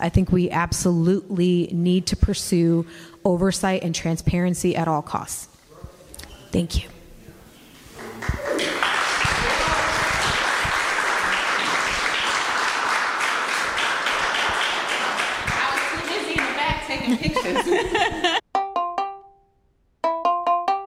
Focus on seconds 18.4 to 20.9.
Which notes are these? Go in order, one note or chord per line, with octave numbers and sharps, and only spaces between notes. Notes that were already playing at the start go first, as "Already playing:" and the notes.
G4
F4
G4
E4
F4
F4
G4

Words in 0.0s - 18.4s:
I think we absolutely need to pursue oversight and transparency at all costs. Thank you. I was too busy in the back taking pictures.